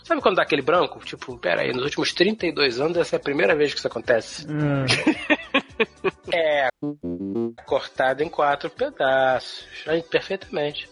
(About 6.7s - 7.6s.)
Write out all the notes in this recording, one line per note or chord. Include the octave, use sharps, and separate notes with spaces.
D3
F2
G2
A#2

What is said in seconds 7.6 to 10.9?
cortado em quatro pedaços. Aí, perfeitamente.